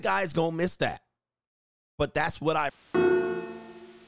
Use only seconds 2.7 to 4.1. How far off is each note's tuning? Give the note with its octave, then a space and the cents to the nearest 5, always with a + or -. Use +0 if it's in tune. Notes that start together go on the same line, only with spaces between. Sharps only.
F3 +0 A3 +45 F#4 -25